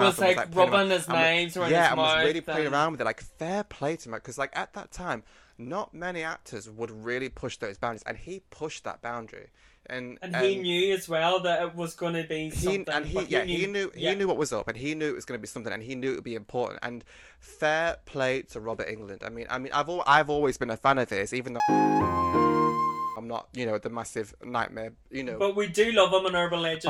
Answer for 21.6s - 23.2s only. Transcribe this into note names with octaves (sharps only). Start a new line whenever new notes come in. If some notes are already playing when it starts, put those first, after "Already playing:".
Already playing: G#5
D#3 G#3 C4 F#4
F2 C6
D#3 A#3 F4 A#4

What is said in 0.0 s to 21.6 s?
mouth. and was like, rubbing his and was- knives yeah, and was really mouth playing around with it. Like fair play to him because like at that time, not many actors would really push those boundaries, and he pushed that boundary. And And he knew as well that it was going to be something. he and he yeah he knew yeah. he knew what was up and he knew it was going to be something and he knew it would be important and fair play to Robert Englund. I mean I mean I've al- I've always been a fan of his even though